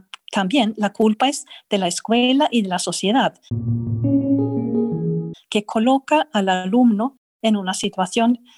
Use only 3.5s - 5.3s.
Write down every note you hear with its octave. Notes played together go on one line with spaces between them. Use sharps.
A#2
A#2
A#2
C#4
C#4
G#4
A#3
G#4
E3